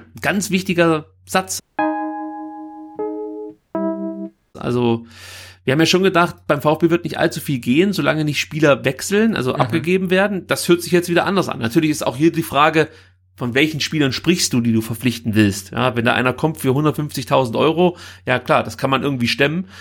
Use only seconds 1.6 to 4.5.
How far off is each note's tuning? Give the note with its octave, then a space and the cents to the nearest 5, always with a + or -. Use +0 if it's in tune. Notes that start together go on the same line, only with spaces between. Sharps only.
D#4 +0 G#5 +0 C6 -40
D#4 -5 G#4 +35
G3 +0 E4 -20